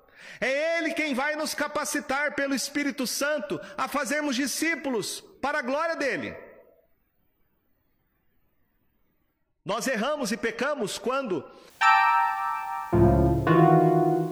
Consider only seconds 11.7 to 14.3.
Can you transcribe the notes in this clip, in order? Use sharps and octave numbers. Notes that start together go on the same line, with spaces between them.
G5 A5 A#5 D6 E6 D7
C#2 A2 F3
D#3 E3 F4 F#4